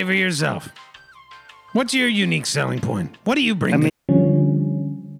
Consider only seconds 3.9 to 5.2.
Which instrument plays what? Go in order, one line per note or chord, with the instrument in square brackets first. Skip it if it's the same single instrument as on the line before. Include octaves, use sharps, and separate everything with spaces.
[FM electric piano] D3 F3 G3 C#4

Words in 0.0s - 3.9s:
for yourself? What's your unique selling point? What do you bring I to the